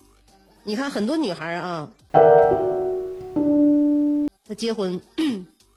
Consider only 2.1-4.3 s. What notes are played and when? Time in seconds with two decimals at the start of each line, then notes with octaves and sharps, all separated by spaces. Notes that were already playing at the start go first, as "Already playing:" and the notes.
2.14 A#4 D5 E5 F#5 G5
2.51 F#4
3.36 D4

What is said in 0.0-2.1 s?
你看很多女孩啊，